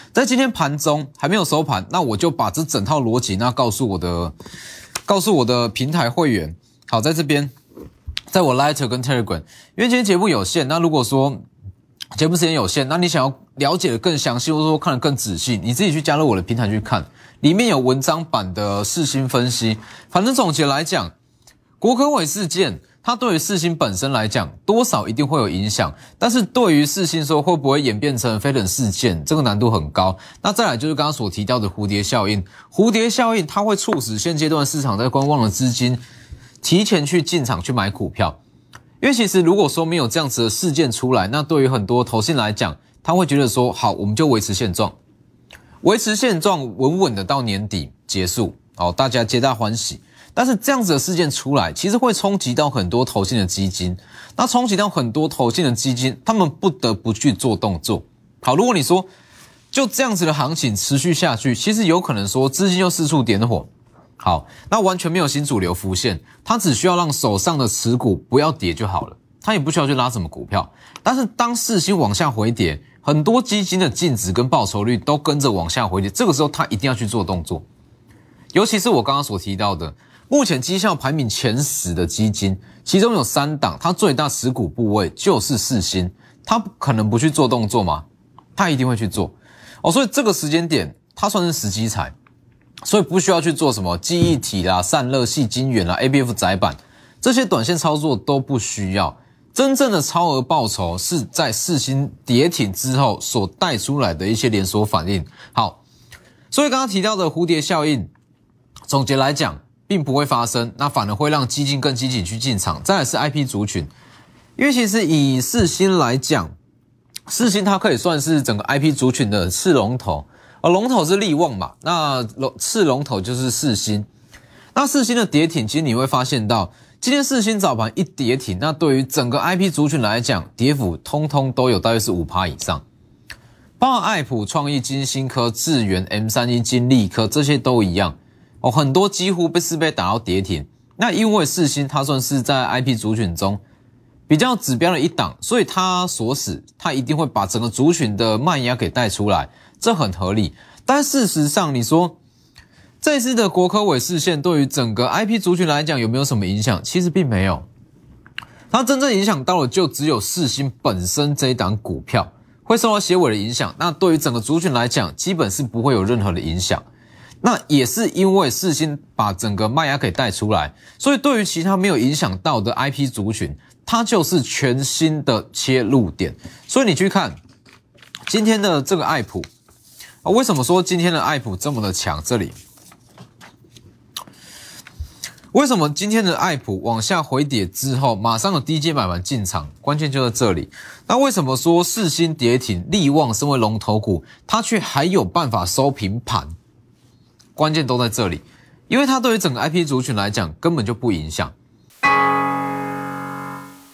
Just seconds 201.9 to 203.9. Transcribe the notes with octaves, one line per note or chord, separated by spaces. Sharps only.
F#1 G#4 C#6 B6 D#7